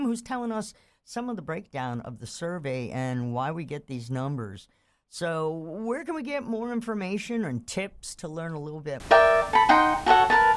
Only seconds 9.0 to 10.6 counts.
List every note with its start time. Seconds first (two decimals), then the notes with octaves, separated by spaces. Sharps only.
9.11 A#4 D5 E5 G5
9.53 A4 B5
9.69 D#4 F#5 G5 C6
10.06 F#4 A4 C#5 F#5
10.30 A#4 B4 A5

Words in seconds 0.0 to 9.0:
who's telling us some of the breakdown of the survey and why we get these numbers. So, where can we get more information and tips to learn a little bit